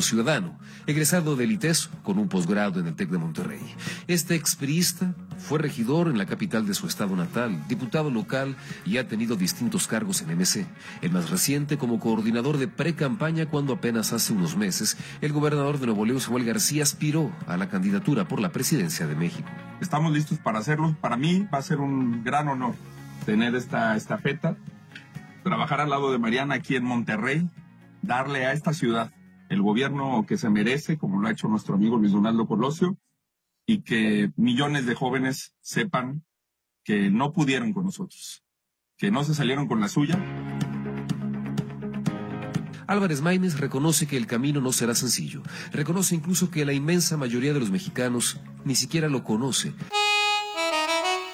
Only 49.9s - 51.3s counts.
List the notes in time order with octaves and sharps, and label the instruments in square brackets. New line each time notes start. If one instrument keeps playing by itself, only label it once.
[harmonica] G#4
E4
D#4
E4
F#4